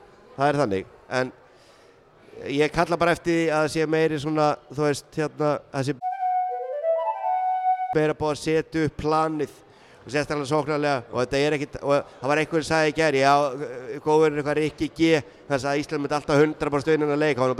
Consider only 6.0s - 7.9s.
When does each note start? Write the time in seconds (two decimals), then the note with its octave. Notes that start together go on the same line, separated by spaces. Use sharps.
6.01 F#5
6.10 G5
6.19 F#5
6.50 B4
6.61 C5
6.71 D5
6.82 E5
6.97 B5
7.05 A5
7.13 G5
7.22 F#5